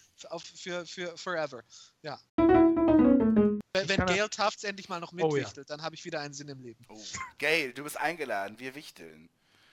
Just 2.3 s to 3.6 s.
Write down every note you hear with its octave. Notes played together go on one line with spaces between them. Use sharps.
E4
F#4
E4
E4
D#4
B3
C#4
A3
G#3